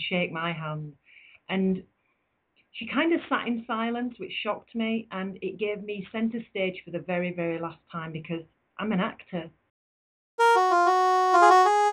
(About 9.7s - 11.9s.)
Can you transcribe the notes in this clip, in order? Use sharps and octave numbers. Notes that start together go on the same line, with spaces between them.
A#4
F#4
F4
F#4
F4
G#4
F#4
G#4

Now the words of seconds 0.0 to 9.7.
shake my hand. And she kind of sat in silence, which shocked me, and it gave me centre stage for the very, very last time because I'm an actor.